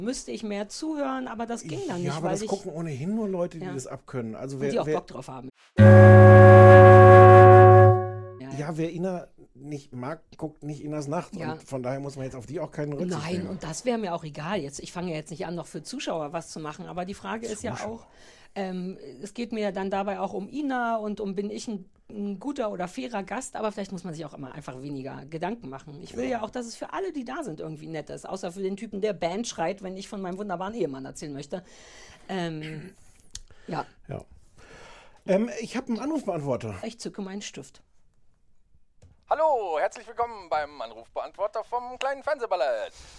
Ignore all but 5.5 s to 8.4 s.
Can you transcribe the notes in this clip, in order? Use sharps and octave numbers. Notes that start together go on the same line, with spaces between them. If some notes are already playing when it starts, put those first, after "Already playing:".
G#2 F#4 C#5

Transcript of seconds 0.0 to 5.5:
Müsste ich mehr zuhören? Aber das ging dann nicht, ja, aber das gucken ohnehin nur Leute, die Ja. das abkönnen. Also und wer, die auch wer, Bock drauf haben.